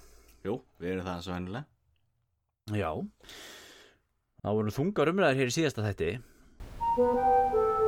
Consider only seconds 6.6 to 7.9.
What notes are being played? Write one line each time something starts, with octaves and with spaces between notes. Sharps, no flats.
A#5
B3
G5
A4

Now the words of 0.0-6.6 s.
Jú, við erum það svo hennilega Já. Það voru þungar umræðar hér í síðasta þætti.